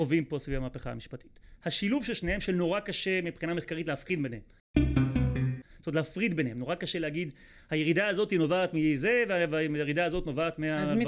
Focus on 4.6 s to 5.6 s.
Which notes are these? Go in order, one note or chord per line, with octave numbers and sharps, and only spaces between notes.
C2 D4
C3 C4
C2 B3
C3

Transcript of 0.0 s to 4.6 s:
חווים פה סביב המהפכה המשפטית. השילוב של שניהם שנורא קשה מבחינה מחקרית להפחיד ביניהם.